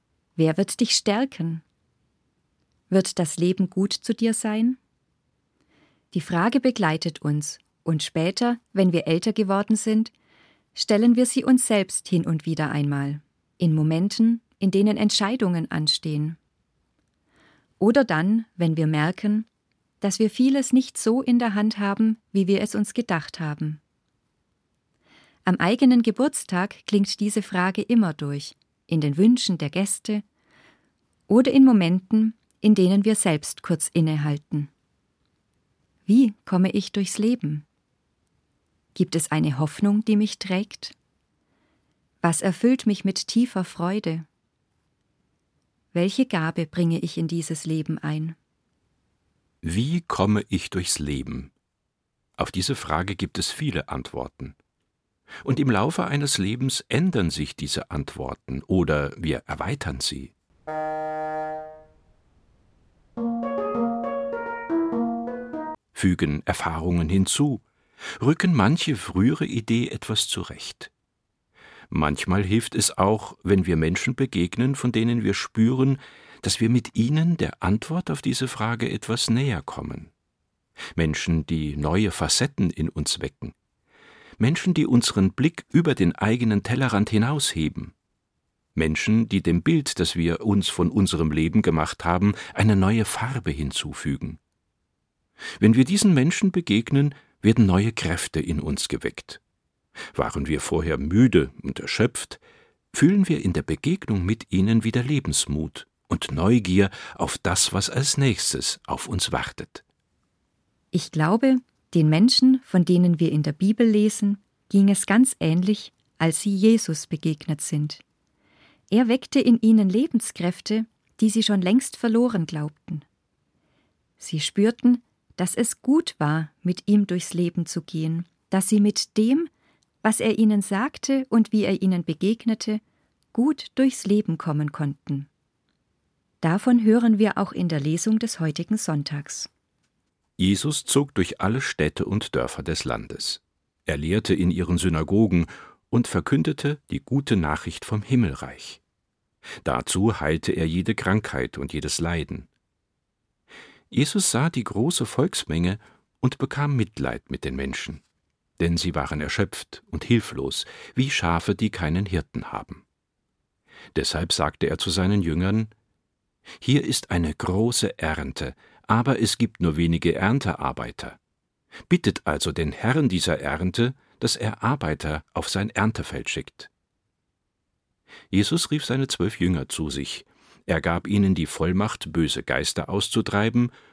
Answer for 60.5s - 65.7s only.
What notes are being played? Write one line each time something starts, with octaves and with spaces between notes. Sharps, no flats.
D#3
A#3
C#5
G#4
A#3
C#5
A#4
A#4
E4
A#3
B4
D#4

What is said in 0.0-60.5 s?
Wer wird dich stärken? Wird das Leben gut zu dir sein? Die Frage begleitet uns, und später, wenn wir älter geworden sind, stellen wir sie uns selbst hin und wieder einmal, in Momenten, in denen Entscheidungen anstehen. Oder dann, wenn wir merken, dass wir vieles nicht so in der Hand haben, wie wir es uns gedacht haben. Am eigenen Geburtstag klingt diese Frage immer durch, in den Wünschen der Gäste oder in Momenten, in denen wir selbst kurz innehalten. Wie komme ich durchs Leben? Gibt es eine Hoffnung, die mich trägt? Was erfüllt mich mit tiefer Freude? Welche Gabe bringe ich in dieses Leben ein? Wie komme ich durchs Leben? Auf diese Frage gibt es viele Antworten. Und im Laufe eines Lebens ändern sich diese Antworten oder wir erweitern sie,